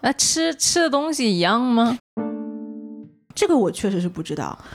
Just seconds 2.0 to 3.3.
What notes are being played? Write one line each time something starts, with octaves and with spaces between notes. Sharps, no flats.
A3 A#3 D4 A4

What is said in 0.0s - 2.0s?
那吃吃的东西一样吗？